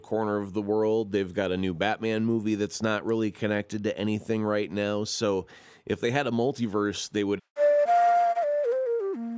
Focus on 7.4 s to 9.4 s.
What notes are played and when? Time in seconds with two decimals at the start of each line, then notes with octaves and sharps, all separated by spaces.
7.58 D5
7.87 F5
8.36 F5
8.43 D5
8.65 A#4
8.72 C5
8.86 A#4
9.00 G4
9.15 A#3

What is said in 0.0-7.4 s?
corner of the world. They've got a new Batman movie that's not really connected to anything right now. So if they had a multiverse, they would